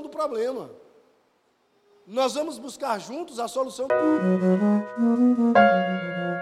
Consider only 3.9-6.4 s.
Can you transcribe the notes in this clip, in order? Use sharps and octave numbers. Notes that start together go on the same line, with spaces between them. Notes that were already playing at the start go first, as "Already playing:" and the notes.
Already playing: F#4 B4 D#5
D#4
F#3
F#3
G#3
A#3
B3
A#3
G#3 C#5 F5
F#3
F#3
F3
F3